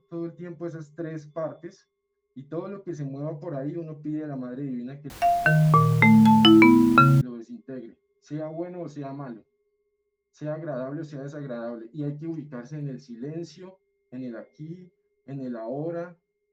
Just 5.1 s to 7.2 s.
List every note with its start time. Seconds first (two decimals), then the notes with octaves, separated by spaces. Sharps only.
5.22 F5
5.46 D#3
5.74 A#2
6.02 A3
6.26 A5
6.45 E4
6.62 B3
6.98 C#3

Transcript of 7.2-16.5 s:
lo desintegre, sea bueno o sea malo, sea agradable o sea desagradable. Y hay que ubicarse en el silencio, en el aquí, en el ahora.